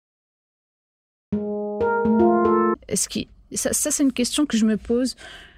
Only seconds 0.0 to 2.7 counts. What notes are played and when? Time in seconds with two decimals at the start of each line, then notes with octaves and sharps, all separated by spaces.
1.33 G#3
1.81 A#4
2.05 A3
2.20 F4
2.45 A4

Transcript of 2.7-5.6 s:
Est-ce qu'il ça, ça c'est une question que je me pose.